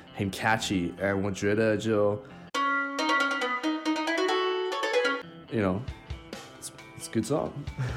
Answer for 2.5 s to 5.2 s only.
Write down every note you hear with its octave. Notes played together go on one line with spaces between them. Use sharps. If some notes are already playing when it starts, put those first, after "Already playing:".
C#4
D#4
C#4
C#4
C#4
B3
D#4
D#4
D#4
E4
F#4
F#4 A4
A4 C#5
A4 C#5
G#4 B4
C#4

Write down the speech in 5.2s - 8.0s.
you know it's it's a good song.